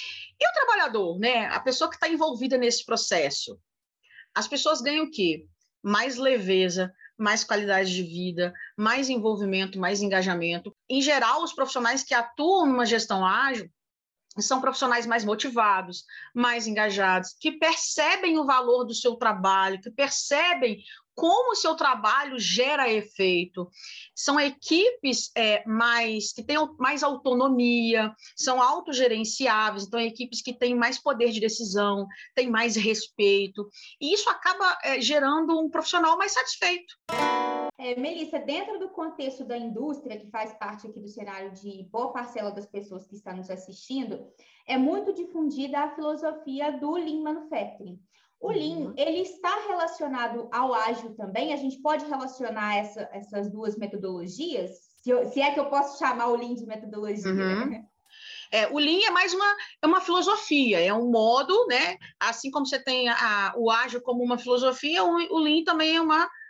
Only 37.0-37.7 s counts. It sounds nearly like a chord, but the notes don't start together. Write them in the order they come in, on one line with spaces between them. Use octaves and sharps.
E4 A#3 B3 D4 F#4